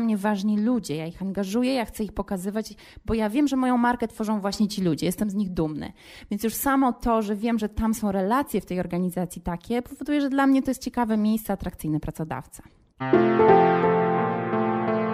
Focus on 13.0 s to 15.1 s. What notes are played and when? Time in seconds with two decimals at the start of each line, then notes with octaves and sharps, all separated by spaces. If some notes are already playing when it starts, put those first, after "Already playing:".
Already playing: C3
13.13 A3 F4
13.39 A4
13.48 F3 G4
13.83 F3 A4
14.18 A#2
14.53 A3
14.88 A3